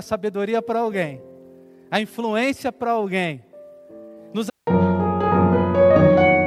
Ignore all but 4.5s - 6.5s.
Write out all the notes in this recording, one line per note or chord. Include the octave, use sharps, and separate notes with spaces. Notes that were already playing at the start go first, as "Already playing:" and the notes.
F#2 F3 A#4
G#4
G#4
F#2 F3 A#4
B4
C#5
D#5
F2 D#3 F#3 C#5
F#5